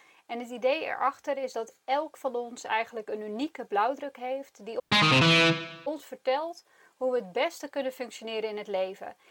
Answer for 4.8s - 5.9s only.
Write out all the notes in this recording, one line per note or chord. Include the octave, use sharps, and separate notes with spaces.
G#3
D#3
C3
E3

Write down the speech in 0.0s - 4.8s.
En het idee erachter is dat elk van ons eigenlijk een unieke blauwdruk heeft die